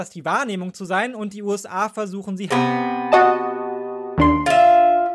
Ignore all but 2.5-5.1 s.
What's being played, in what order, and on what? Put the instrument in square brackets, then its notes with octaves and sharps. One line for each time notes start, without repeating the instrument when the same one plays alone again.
[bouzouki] C3 B3
[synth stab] F#4 D#5 A5
D#2 D4 C6
[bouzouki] F4 E5